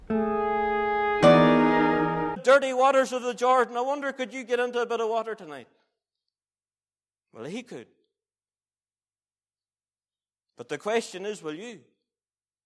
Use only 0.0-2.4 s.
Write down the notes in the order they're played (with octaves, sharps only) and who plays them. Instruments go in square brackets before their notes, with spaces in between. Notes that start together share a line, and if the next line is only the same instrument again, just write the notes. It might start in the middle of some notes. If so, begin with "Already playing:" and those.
[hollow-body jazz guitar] A3 [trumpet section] G#4
[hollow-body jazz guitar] E3 B3 [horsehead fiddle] D#4 A#4 [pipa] F#4 D5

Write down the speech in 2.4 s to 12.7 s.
dirty waters of the Jordan, I wonder could you get into a bit of water tonight? Well, he could. But the question is, will you?